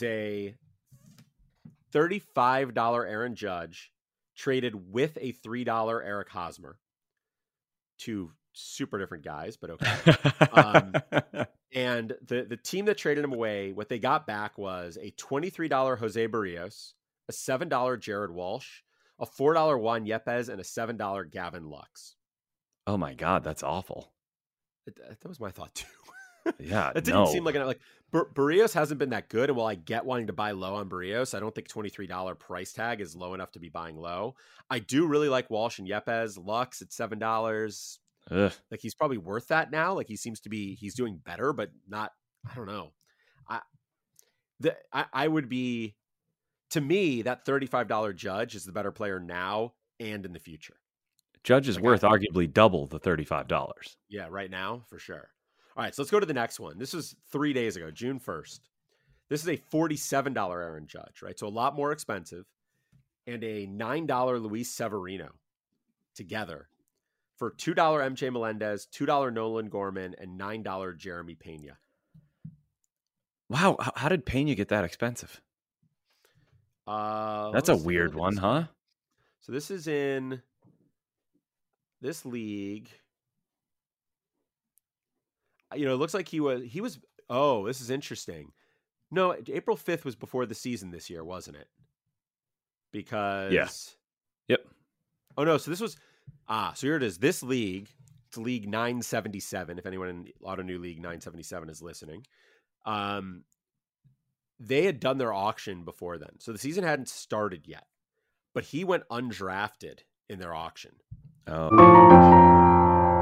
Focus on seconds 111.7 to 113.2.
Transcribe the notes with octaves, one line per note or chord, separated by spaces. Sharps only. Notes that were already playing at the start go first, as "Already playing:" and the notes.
Already playing: A2 D6
F3 C#6
A#5
F2 G5
A#5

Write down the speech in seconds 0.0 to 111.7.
a $35 Aaron Judge traded with a $3 Eric Hosmer. Two super different guys, but okay. um, and the, the team that traded him away, what they got back was a $23 Jose Berrios, a $7 Jared Walsh, a $4 Juan Yepez, and a $7 Gavin Lux. Oh my God, that's awful. That was my thought too. Yeah, it didn't no. seem like an like Bar- Berrios hasn't been that good, and while I get wanting to buy low on Berrios, I don't think twenty three dollar price tag is low enough to be buying low. I do really like Walsh and Yepez, Lux at seven dollars. Like he's probably worth that now. Like he seems to be he's doing better, but not. I don't know. I the I, I would be to me that thirty five dollar Judge is the better player now and in the future. Judge is like worth I, arguably double the thirty five dollars. Yeah, right now for sure. All right, so let's go to the next one. This was three days ago, June 1st. This is a $47 Aaron Judge, right? So a lot more expensive, and a $9 Luis Severino together for $2 MJ Melendez, $2 Nolan Gorman, and $9 Jeremy Pena. Wow, how did Pena get that expensive? Uh, That's a weird one, huh? So this is in this league you know, it looks like he was he was oh, this is interesting. No, April 5th was before the season this year, wasn't it? Because Yeah. Yep. Oh no, so this was ah, so here it is. This league, it's league 977 if anyone in Ottoneu League 977 is listening. Um they had done their auction before then. So the season hadn't started yet. But he went undrafted in their auction. Oh,